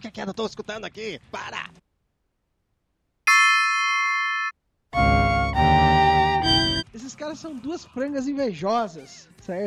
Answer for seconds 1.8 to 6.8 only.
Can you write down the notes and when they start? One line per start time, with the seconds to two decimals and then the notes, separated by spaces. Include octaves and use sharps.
3.27 C#6 E6 A6 C7 D#7
4.94 G#1 C#2 F5 C#6
5.55 D#2 D3 G4 G5 A#5
6.43 F#1 B1 E4 G6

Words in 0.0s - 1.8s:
Fica quieto, eu tô escutando aqui. Para!